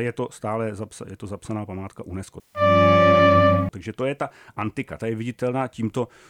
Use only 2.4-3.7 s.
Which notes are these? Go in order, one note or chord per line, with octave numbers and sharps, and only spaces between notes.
G2 F3 C#4 D5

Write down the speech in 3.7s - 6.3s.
Takže to je ta antika, ta je viditelná tímto,